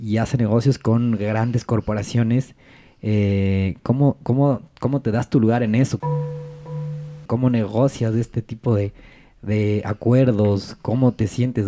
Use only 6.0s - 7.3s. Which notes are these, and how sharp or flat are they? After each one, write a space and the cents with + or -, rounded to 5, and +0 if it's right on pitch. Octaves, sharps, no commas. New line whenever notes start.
D3 +15
D3 +35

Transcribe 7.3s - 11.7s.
¿Cómo negocias este tipo de, acuerdos? ¿Cómo te sientes?